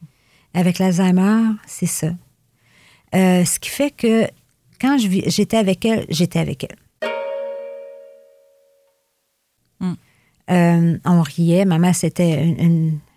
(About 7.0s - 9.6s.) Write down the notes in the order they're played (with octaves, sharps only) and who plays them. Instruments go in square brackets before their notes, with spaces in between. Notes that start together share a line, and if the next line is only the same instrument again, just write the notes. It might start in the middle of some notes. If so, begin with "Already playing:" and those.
[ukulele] A#4 C#5 D#5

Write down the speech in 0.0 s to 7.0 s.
Avec l'Alzheimer, c'est ça. Euh, ce qui fait que quand j'étais avec elle, j'étais avec elle.